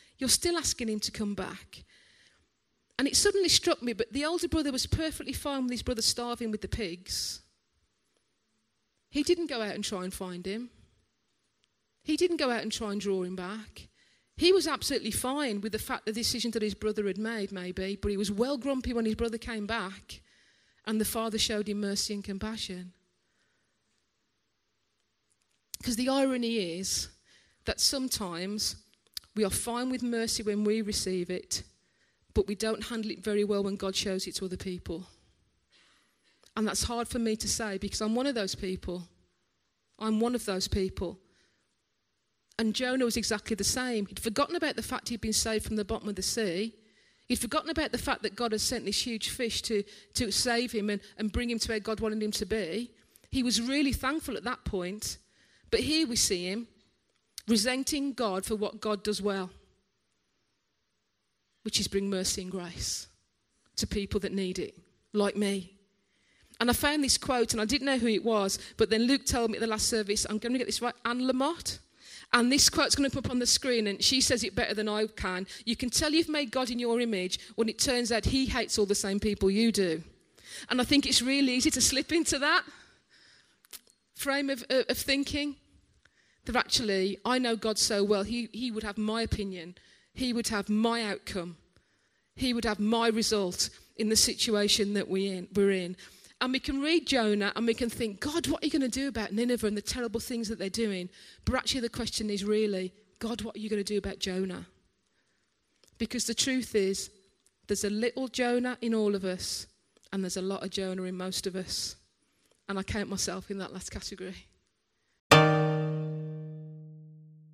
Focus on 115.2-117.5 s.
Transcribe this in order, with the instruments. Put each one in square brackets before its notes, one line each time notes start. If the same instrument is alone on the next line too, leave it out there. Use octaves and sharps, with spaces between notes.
[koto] D#3 D5 A5